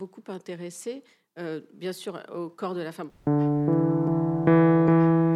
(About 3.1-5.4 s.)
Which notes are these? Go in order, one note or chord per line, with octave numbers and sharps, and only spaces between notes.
D3
E3
E3
E3
E3